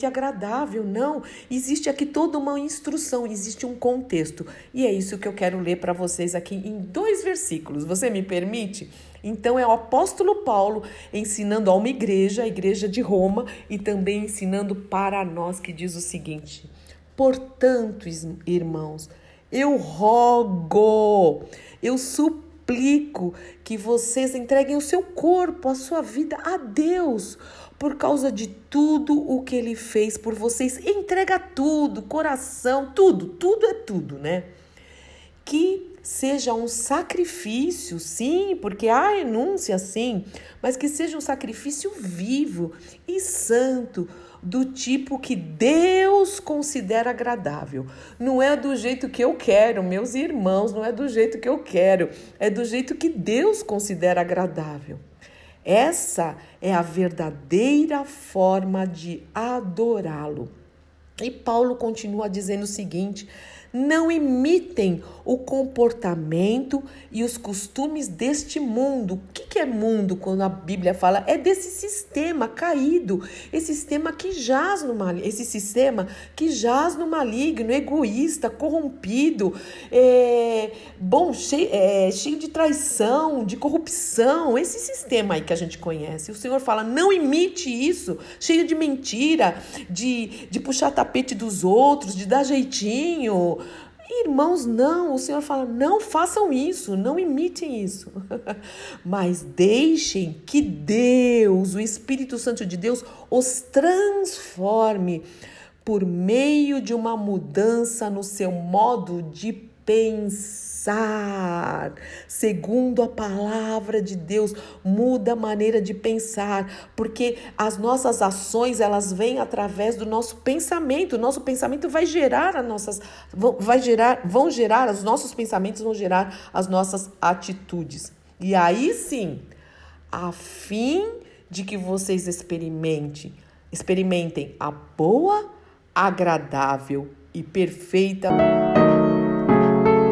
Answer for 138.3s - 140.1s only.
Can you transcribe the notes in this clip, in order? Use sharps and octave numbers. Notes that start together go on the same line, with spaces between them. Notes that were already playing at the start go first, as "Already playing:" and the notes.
Already playing: D#3 F#3 A3 F#5
E5
D#3 F#3 A3 D#5
C#3 F#3 A3 G#4
A4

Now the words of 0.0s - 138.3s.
e agradável. Não. Existe aqui toda uma instrução, existe um contexto. E é isso que eu quero ler para vocês aqui em dois versículos. Você me permite? Então é o apóstolo Paulo ensinando a uma igreja, a igreja de Roma, e também ensinando para nós que diz o seguinte: Portanto, irmãos, eu rogo, eu suplico que vocês entreguem o seu corpo, a sua vida a Deus, por causa de tudo o que ele fez por vocês. Entrega tudo, coração, tudo, tudo é tudo, né? Que seja um sacrifício, sim, porque há renúncia, sim, mas que seja um sacrifício vivo e santo, do tipo que Deus considera agradável. Não é do jeito que eu quero, meus irmãos, não é do jeito que eu quero, é do jeito que Deus considera agradável. Essa é a verdadeira forma de adorá-lo. E Paulo continua dizendo o seguinte: não imitem o comportamento e os costumes deste mundo. O que é mundo quando a Bíblia fala? É desse sistema caído, esse sistema que jaz no mal, esse sistema que jaz no maligno, egoísta, corrompido, é, bom, cheio, é, cheio de traição, de corrupção, esse sistema aí que a gente conhece. O Senhor fala: não imite isso, cheio de mentira, de, de puxar tapete dos outros, de dar jeitinho. Irmãos, não, o Senhor fala: não façam isso, não imitem isso, mas deixem que Deus, o Espírito Santo de Deus, os transforme por meio de uma mudança no seu modo de pensar, segundo a palavra de Deus, muda a maneira de pensar, porque as nossas ações elas vêm através do nosso pensamento. O nosso pensamento vai gerar as nossas vai gerar, vão gerar os nossos pensamentos vão gerar as nossas atitudes. E aí sim, a fim de que vocês experimentem, experimentem a boa, agradável e perfeita